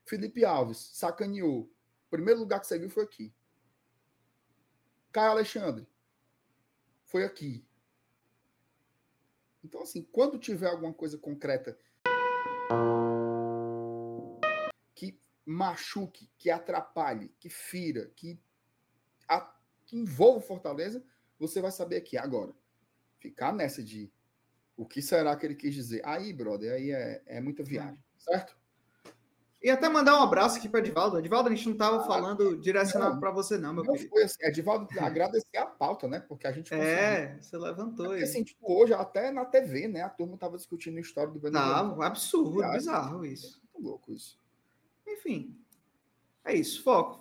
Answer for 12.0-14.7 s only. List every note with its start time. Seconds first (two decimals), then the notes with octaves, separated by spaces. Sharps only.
12.06 B4
12.70 A#2
14.43 D#5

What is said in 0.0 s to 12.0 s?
Felipe Alves sacaneou. O primeiro lugar que você viu foi aqui. Caio Alexandre foi aqui. Então, assim, quando tiver alguma coisa concreta